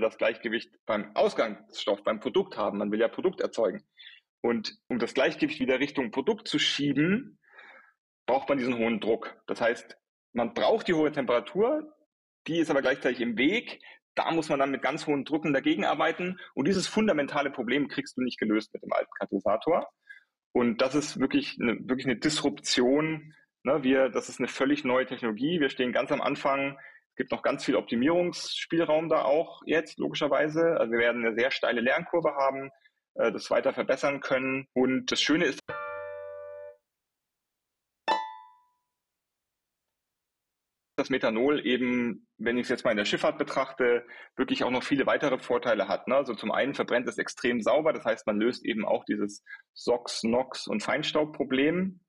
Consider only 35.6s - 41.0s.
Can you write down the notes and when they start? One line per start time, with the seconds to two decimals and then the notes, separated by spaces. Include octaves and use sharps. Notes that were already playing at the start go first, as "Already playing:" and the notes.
35.69 B4 D5 A5 D6 F6
38.08 A5 B5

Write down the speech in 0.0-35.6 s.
das Gleichgewicht beim Ausgangsstoff, beim Produkt haben. Man will ja Produkt erzeugen. Und um das Gleichgewicht wieder Richtung Produkt zu schieben, braucht man diesen hohen Druck. Das heißt, man braucht die hohe Temperatur, die ist aber gleichzeitig im Weg. Da muss man dann mit ganz hohen Drucken dagegen arbeiten. Und dieses fundamentale Problem kriegst du nicht gelöst mit dem alten Katalysator. Und das ist wirklich eine, wirklich eine Disruption. Ne, wir, das ist eine völlig neue Technologie. Wir stehen ganz am Anfang gibt noch ganz viel Optimierungsspielraum da auch jetzt, logischerweise. Also wir werden eine sehr steile Lernkurve haben, äh, das weiter verbessern können. Und das Schöne ist,